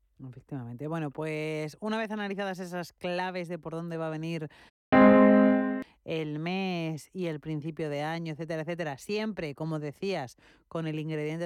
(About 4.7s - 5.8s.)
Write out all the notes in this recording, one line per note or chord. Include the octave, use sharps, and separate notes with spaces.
G#3 C4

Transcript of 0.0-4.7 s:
Efectivamente. Bueno, pues una vez analizadas esas claves de por dónde va a venir